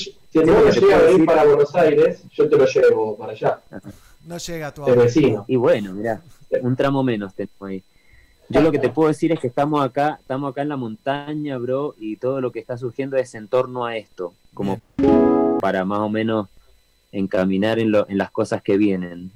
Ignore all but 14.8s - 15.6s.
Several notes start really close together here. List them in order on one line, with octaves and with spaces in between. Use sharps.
C#4 G#4 E4 B3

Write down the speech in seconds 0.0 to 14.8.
si Sí, llega a venir para Buenos Aires, yo te lo llevo para allá. No llega tu vecino. Y bueno, mirá, un tramo menos tenemos ahí. Yo lo que te puedo decir es que estamos acá, estamos acá en la montaña, bro, y todo lo que está surgiendo es en torno a esto, como Bien.